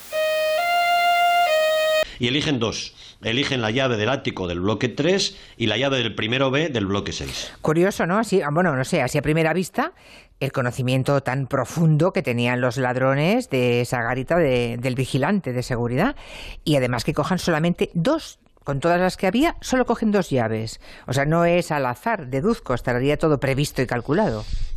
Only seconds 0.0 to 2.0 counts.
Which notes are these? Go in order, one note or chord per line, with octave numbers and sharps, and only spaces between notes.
D#5
F5
D#5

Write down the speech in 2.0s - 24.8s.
Y eligen dos. Eligen la llave del ático del bloque 3 y la llave del primero B del bloque 6. Curioso, ¿no? Así, ah, bueno, no sé, así a primera vista, el conocimiento tan profundo que tenían los ladrones de esa garita del vigilante de seguridad. Y además que cojan solamente dos con todas las que había, solo cogen dos llaves. O sea, no es al azar, deduzco, estaría todo previsto y calculado.